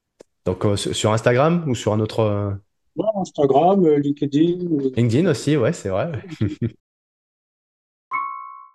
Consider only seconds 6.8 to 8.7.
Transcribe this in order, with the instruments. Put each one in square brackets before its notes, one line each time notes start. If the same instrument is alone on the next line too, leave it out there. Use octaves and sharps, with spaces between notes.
[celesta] C6 C#6 E6 C#7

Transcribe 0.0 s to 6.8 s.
Donc euh, sur Instagram ou sur un autre. Euh, Instagram, euh, LinkedIn. LinkedIn aussi, ouais, c'est vrai.